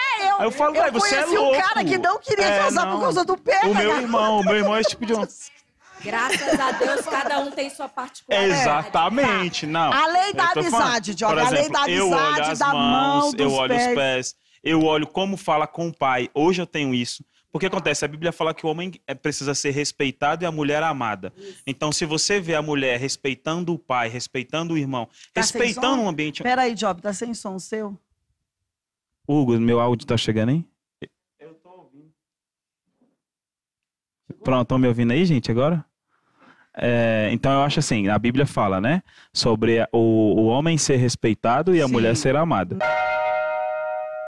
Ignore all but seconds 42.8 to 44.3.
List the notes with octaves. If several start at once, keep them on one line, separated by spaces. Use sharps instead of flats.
D#5 F#5 A#5 F6 C7